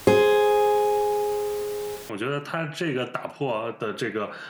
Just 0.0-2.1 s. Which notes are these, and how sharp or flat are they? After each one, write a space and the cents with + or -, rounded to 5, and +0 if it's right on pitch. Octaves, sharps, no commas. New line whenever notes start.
G#4 +0 C5 +0